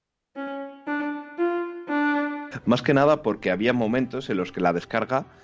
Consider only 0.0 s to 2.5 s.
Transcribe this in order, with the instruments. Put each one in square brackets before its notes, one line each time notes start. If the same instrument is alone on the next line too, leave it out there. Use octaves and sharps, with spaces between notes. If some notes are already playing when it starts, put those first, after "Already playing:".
[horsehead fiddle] C#4
D4
F4
D4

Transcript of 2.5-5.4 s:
Más que nada porque había momentos en los que la descarga